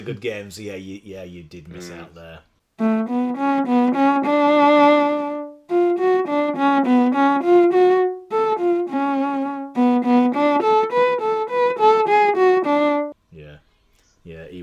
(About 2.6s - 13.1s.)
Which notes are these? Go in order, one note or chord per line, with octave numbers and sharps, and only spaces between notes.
A3
B3
C#4
B3
C#4
D4
F4
F#4
D4
C#4
B3
C#4
F4
F#4
A4
F4
C#4
B3
B3
D4
A4
B4
A4
B4
A4
G#4
F#4
D4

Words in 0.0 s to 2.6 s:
good game, so yeah, you, yeah, you did miss out there.